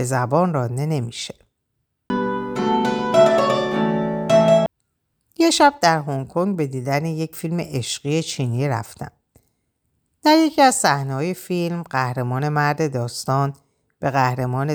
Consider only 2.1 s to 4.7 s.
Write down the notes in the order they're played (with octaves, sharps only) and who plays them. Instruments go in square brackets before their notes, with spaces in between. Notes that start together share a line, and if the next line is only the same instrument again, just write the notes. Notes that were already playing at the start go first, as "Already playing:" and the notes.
Already playing: [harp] B2 G3 B3 D4 [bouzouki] B4
[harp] D3 F#3 A3 [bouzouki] A4
[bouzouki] B4
[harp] D3 F#3 A3 [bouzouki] E5
[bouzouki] D5
C#5
D5
[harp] E3 A3 C#4 E4
[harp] E3 A3 C#4 E4 [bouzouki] E5
[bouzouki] E5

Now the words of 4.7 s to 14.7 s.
یه شب در هنگ کنگ به دیدن یک فیلم عشقی چینی رفتم. در یکی از صحنه‌های فیلم قهرمان مرد داستان به قهرمان